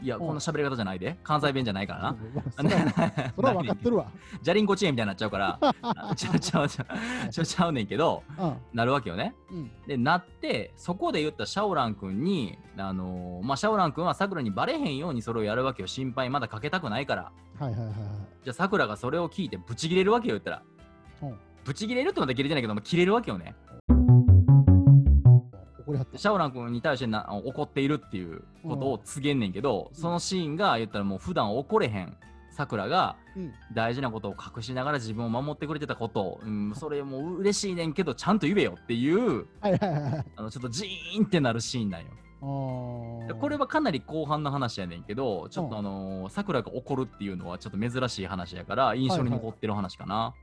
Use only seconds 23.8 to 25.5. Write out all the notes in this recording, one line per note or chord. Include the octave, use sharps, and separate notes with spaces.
C#2 B3
B2
F#2
C#3
F#2 C#4
C#3
C#2
B2